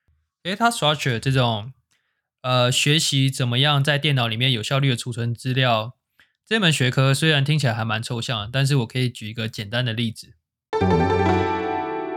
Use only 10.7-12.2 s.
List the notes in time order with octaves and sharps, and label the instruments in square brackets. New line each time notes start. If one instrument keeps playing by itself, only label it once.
[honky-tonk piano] A4
[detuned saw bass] F#2 [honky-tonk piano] G4
[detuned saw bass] E2 [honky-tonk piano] A4
[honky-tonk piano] G4
[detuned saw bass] F#2
[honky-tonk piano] A4
G4
E4
F#4